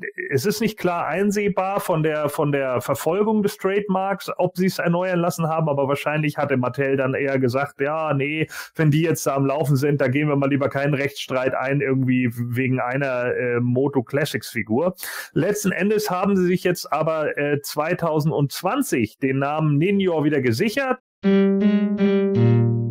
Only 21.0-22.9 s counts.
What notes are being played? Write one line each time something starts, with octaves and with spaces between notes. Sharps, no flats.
G3
G#3
G3
A#2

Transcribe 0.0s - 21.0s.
es ist nicht klar einsehbar von der von der Verfolgung des Trademarks, ob sie es erneuern lassen haben, aber wahrscheinlich hatte Mattel dann eher gesagt, ja, nee, wenn die jetzt da am Laufen sind, da gehen wir mal lieber keinen Rechtsstreit ein, irgendwie wegen einer äh, Moto Classics Figur. Letzten Endes haben sie sich jetzt aber äh, 2020 den Namen Ninjor wieder gesichert.